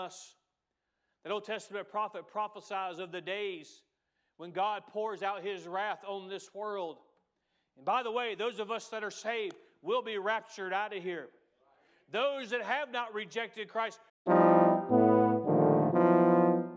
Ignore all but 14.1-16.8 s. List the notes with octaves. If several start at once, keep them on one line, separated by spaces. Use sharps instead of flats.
F3 G3 B3 D#4 E4
A2 B3
A#2 D3 D#3 F3 G3 A3
F3 F#3 B3 D#4 E4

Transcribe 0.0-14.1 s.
us. The Old Testament prophet prophesies of the days when God pours out his wrath on this world. And by the way, those of us that are saved will be raptured out of here. Those that have not rejected Christ,